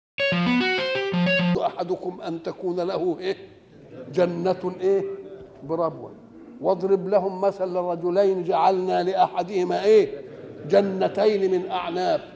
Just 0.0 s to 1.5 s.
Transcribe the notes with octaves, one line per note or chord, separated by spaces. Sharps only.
C#5
F3
B3
F#4
C5
G4
F3
C#5
F3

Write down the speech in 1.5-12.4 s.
أحدكم أن تكون له إيه؟ جنة إيه؟ بربوة. واضرب لهم مثل الرجلين جعلنا لأحدهما إيه؟ جنتين من أعناب.